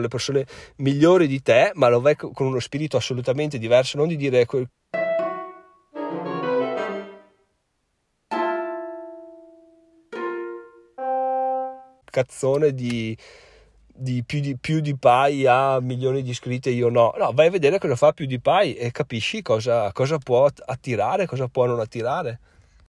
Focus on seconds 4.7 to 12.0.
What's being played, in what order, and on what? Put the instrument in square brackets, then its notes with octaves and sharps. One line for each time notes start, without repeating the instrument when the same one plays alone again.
[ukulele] E5
F#4
[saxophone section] D4 E4 G#4 A#4 C#5 D5
D3 E3 F3
C#3 E3 F4 F#4 A#4 C#5
C3 B4
C4 F#4 A4 E5
G3 A3 D#4
[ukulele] E4 F4 A5
F4 A#4
[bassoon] C4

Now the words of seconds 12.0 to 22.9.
cazzone di di più di, più di Pai ha milioni di iscritti e io no. No, vai a vedere cosa fa più di Pai e capisci cosa, cosa può attirare, cosa può non attirare.